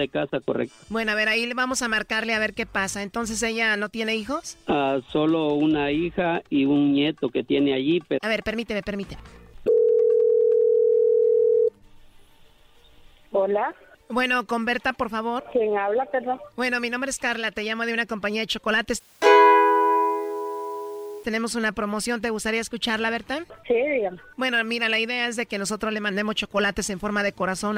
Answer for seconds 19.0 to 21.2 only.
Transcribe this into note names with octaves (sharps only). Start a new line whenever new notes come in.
E4 G#4 B4 C#6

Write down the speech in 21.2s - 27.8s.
tenemos una promoción, ¿te gustaría escucharla, Berta? Sí, dígame. Bueno, mira, la idea es de que nosotros le mandemos chocolates en forma de corazón